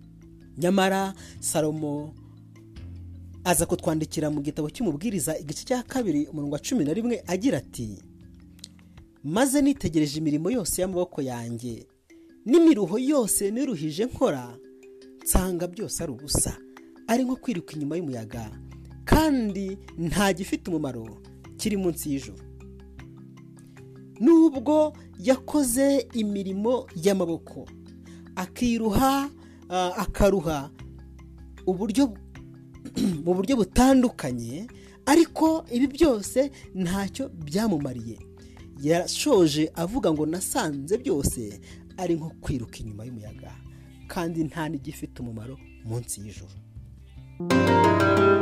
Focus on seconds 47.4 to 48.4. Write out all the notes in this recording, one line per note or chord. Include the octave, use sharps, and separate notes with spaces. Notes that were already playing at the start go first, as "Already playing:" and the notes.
Already playing: F3
G2 C4
A#3
G#3 E4
G3
G3 G#3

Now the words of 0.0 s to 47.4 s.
Nyamara salomo aza kutwandikira mu gitabo cy'umubwiriza igice cya kabiri umurongo wa cumi na rimwe agira ati maze nitegereje imirimo yose y'amaboko yanjye n'imiruho yose niruhije nkora nsanga byose ari ubusa ari nko kwiruka inyuma y'umuyaga kandi nta gifite umumaro kiri munsi y'ijoro nubwo yakoze imirimo y'amaboko akiruha akaruha uburyo mu buryo butandukanye ariko ibi byose ntacyo byamumariye. Yashoje avuga ngo nasanze byose ari nko kwiruka inyuma y'umuyaga. Kandi nta n'igifite umumaro munsi y'ijoro